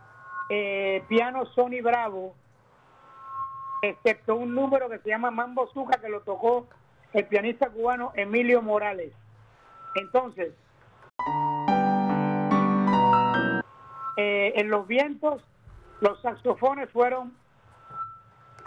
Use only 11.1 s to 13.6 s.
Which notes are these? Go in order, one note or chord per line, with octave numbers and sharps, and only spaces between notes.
B5
D3 A#5
G3 B3 G5
D3
G3 B3 C#6
B5
B2 A#5
E6
F#3 A#3 C#4 E4 G6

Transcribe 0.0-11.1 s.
Eh, piano Sony Bravo, excepto un número que se llama Mambo Zuca que lo tocó el pianista cubano Emilio Morales. Entonces,